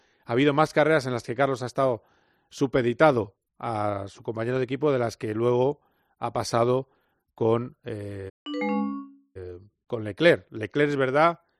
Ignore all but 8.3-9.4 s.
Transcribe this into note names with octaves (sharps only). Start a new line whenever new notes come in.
D4
B4
G#3
C#4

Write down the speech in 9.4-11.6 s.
con Leclerc. Leclerc es verdad